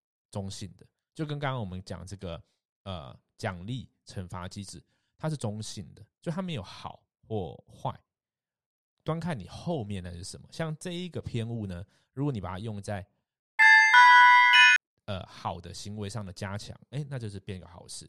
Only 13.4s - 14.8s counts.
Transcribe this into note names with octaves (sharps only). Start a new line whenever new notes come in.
A5 G#6 C7
B5 F#6
A6 D#7 F#7